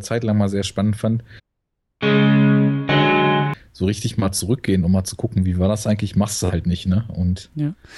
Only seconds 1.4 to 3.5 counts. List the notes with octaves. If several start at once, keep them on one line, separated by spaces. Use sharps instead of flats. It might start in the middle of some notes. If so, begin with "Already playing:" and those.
C#3 G#3
D3 F#3 G#3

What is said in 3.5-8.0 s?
so richtig mal zurückgehen, um mal zu gucken, wie war das eigentlich, machst du halt nicht, ne? Und, ja.